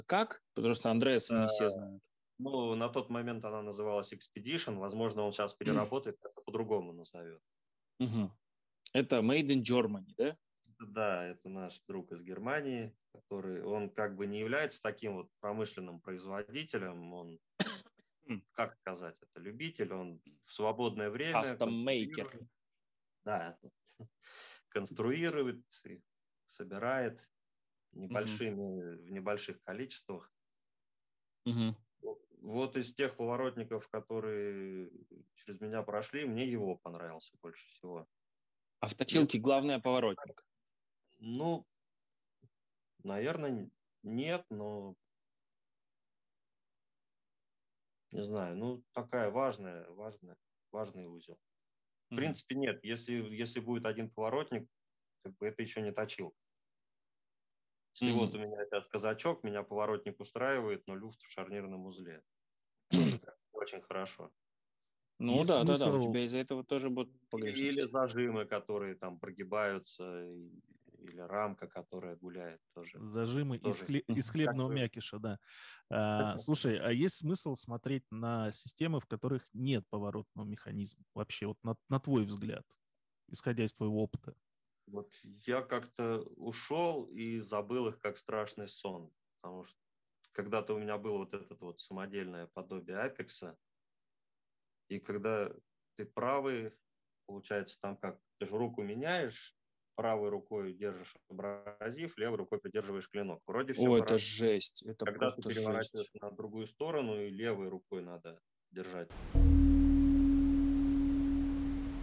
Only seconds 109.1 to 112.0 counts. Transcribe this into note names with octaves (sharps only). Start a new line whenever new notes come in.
D#1 C#4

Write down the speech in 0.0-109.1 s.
Как? Потому что Андреас не все знают. Ну, на тот момент она называлась Expedition. Возможно, он сейчас переработает, это по-другому назовет. Угу. Это Made in Germany, да? Да, это наш друг из Германии, который, он как бы не является таким вот промышленным производителем, он, хм. как сказать, это любитель, он в свободное время... Custom maker. Да, конструирует, собирает небольшими, угу. в небольших количествах. Угу. Вот из тех поворотников, которые через меня прошли, мне его понравился больше всего. А в точилке главное поворотник? Ну, наверное, нет, но не знаю, ну такая важная, важная, важный узел. В mm-hmm. принципе, нет. Если, если будет один поворотник, как бы это еще не точилка. Если mm-hmm. вот у меня сейчас казачок, меня поворотник устраивает, но люфт в шарнирном узле. Очень хорошо. Ну Есть да, смысл... да, да, у тебя из-за этого тоже будут погрешности. Или зажимы, которые там прогибаются, или рамка, которая гуляет тоже. Зажимы тоже. Из, хле... из хлебного как мякиша, да. А, слушай, а есть смысл смотреть на системы, в которых нет поворотного механизма? Вообще, вот на, на твой взгляд, исходя из твоего опыта. Вот я как-то ушел и забыл их как страшный сон, потому что когда-то у меня было вот это вот самодельное подобие Апекса, и когда ты правый, получается там как, ты же руку меняешь, правой рукой держишь абразив, левой рукой придерживаешь клинок. Вроде все О, это жесть. Это Когда ты переворачиваешь жесть. на другую сторону, и левой рукой надо держать.